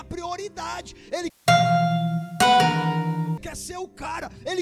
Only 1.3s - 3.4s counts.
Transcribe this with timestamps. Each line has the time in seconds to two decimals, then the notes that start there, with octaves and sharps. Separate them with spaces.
1.48 B2 E3 F3 F5
2.40 G3 A#3 B3 B4 F#5
2.60 D#3 E3 D4 A#4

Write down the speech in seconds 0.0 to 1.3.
prioridade, ele